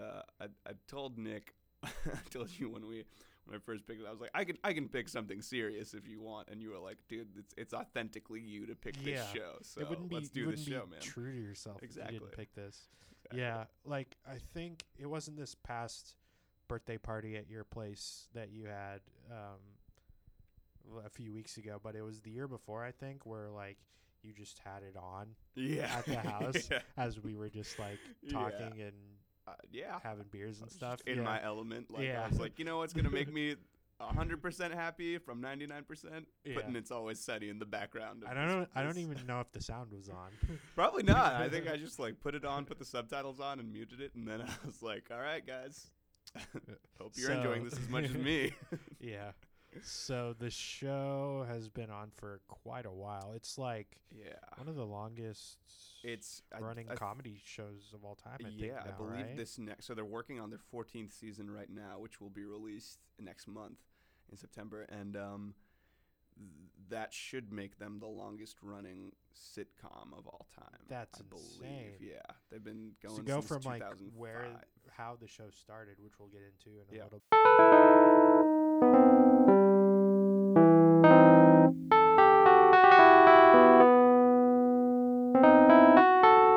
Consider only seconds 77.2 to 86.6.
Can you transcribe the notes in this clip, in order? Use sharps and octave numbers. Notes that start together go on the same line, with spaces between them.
A4
B4
E4
D#4
B3
C4
G3
E3
D#4
C4
A4
G4
F#4
F#4
G4
F#4
E4
E4
B3
B3
C4
D#4
E4
F#4
A4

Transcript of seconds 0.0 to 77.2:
uh, I I told Nick, I told you when we when I first picked it, I was like, I can I can pick something serious if you want, and you were like, dude, it's it's authentically you to pick Yeah. this show, so it wouldn't be let's do this show, man. true to yourself if you Exactly. didn't pick this. Exactly. Yeah, like I think it wasn't this past birthday party at your place that you had um a few weeks ago, but it was the year before I think where like you just had it on yeah, at the house yeah. as we were just like Yeah. talking and Uh, yeah. having beers and stuff. in yeah. my element. Like Yeah. I was like, you know what's gonna make me hundred percent happy from ninety nine percent? Putting Yeah. it's always sunny in the background. of I don't know, I don't even know if the sound was on. Probably not. I think I just like put it on, put the subtitles on, and muted it, and then I was like, all right, guys. Hope you're enjoying this as much as me. yeah. So the show has been on for quite a while. It's like yeah. one of the longest It's running I th- comedy shows of all time. I think yeah, I believe right? this next. So they're working on their 14th season right now, which will be released next month in September, and um, that should make them the longest running sitcom of all time. That's I believe. insane. Yeah, they've been going to go since from like 2005. where how the show started, which we'll get into in a Yeah. little